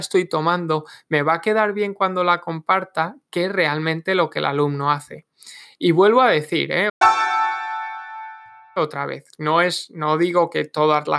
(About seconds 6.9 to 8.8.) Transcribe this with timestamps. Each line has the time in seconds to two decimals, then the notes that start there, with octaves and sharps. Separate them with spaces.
7.01 F#5 G5 A5 C#6 E6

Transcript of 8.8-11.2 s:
otra vez, no es, no digo que toda